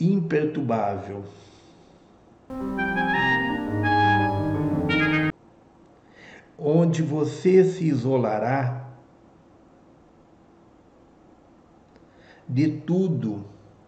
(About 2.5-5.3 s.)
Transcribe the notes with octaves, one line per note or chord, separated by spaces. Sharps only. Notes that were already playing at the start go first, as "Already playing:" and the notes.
Already playing: C4
G3
F3 G5
C4 G#5
G#5
C3 A#5
A#3
D4
G#2
G#2 G#5
G3
G2
D#3
D3
F2
D#3 A#4
G#4
D#3
D#4